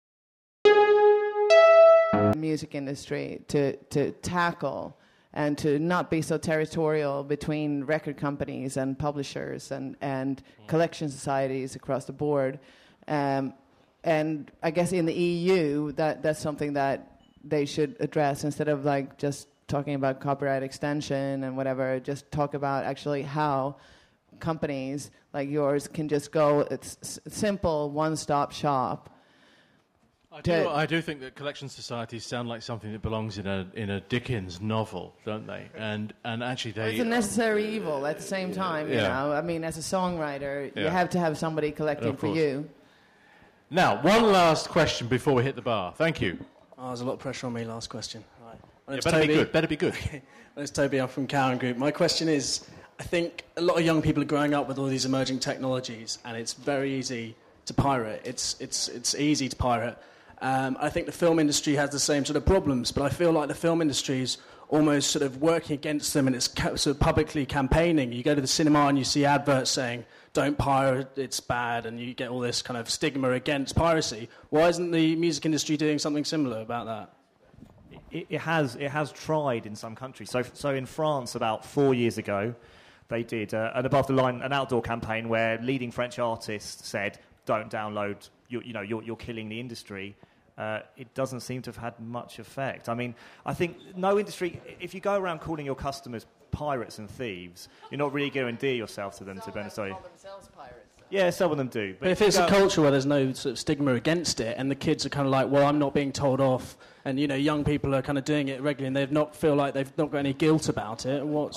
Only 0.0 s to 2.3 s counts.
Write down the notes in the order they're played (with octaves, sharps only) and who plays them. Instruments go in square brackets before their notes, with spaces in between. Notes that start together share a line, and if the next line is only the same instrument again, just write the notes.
[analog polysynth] G#4
E5
G#2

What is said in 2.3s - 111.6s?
music industry to, to tackle and to not be so territorial between record companies and publishers and, and collection societies across the board. Um, and I guess in the EU, that, that's something that they should address instead of like just talking about copyright extension and whatever. Just talk about actually how companies like yours can just go. It's simple, one-stop shop. I do, I do think that collection societies sound like something that belongs in a in a Dickens novel, don't they? And and actually, they it's a necessary evil at the same time. You know, I mean, as a songwriter, Yeah. you have to have somebody collecting for you. Now, one last question before we hit the bar. Thank you. Oh, there's a lot of pressure on me. Last question. Yeah, better be Toby. good. Better be good. My name's Toby. I'm from Cowan Group. My question is: I think a lot of young people are growing up with all these emerging technologies, and it's very easy to pirate. It's it's it's easy to pirate. Um, I think the film industry has the same sort of problems, but I feel like the film industry is almost sort of working against them, and it's ca- sort of publicly campaigning. You go to the cinema and you see adverts saying "Don't pirate, it's bad," and you get all this kind of stigma against piracy. Why isn't the music industry doing something similar about that? It, it has it has tried in some countries. So so in France about four years ago, they did uh, an above the line an outdoor campaign where leading French artists said, "Don't download. You, you know you're, you're killing the industry." Uh, it doesn't seem to have had much effect. I mean, I think no industry. If you go around calling your customers pirates and thieves, you're not really going to endear yourself to them. To be honest, are you? Yeah, some of them do. But if it's go- a culture where there's no sort of stigma against it, and the kids are kind of like, "Well, I'm not being told off," and you know, young people are kind of doing it regularly, and they've not feel like they've not got any guilt about it. What's